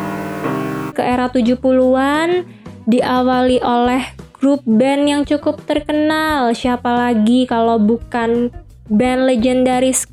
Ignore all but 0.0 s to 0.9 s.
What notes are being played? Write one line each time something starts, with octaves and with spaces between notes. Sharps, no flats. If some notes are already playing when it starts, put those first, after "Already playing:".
Already playing: G1 G2 D#3
C2 C3 D#3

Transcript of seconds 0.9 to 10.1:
ke era 70-an diawali oleh grup band yang cukup terkenal. Siapa lagi kalau bukan band legendaris